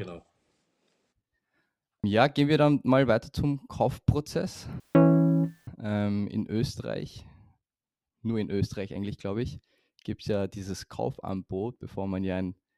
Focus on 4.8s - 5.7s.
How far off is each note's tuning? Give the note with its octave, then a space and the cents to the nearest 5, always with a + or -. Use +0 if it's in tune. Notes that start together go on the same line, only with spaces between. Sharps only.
E3 -5 C#4 -15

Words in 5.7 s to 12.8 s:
Ähm, in Österreich, nur in Österreich eigentlich, glaube ich, gibt es ja dieses Kaufangebot, bevor man ja ein,